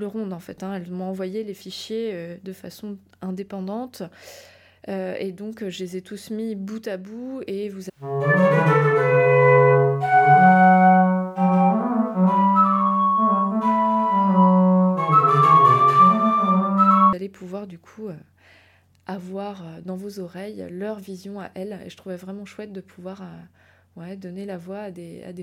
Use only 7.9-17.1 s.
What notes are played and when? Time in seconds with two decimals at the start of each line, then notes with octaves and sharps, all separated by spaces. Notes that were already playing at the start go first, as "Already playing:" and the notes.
7.99 C#3
8.21 D3 D5
8.33 F#3 C#5
8.44 G3
8.50 D3 E3 B4
8.66 D3 A4
8.81 A4
8.88 C#3
8.95 B4
9.12 C#3
10.01 F#5
10.12 C#3
10.23 D3
10.35 F#3
11.36 F#3 G5
11.48 F#3
11.51 G5
11.58 F#3
11.70 A3
11.82 B3
11.93 A3
12.15 F#3
12.26 G3 B5
12.55 E6
12.63 D6
12.72 C#6
13.17 A3
13.28 G3
13.51 A3
13.61 A3 B5
14.07 G3
14.30 F#3
14.96 E3 C#6
15.09 D3 E6
15.19 C#3
15.27 D3 D6
15.42 E3 C#6
15.53 C#3
15.64 B2 D6
15.76 C#3
15.87 D6
15.98 F#3
16.10 A3
16.21 A3
16.32 A3
16.40 G3
16.48 F#3
16.58 G3
16.78 E6
16.89 C#6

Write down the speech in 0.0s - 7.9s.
ronde en fait, hein. elles m'ont envoyé les fichiers de façon indépendante. et donc je les ai tous mis bout à bout et vous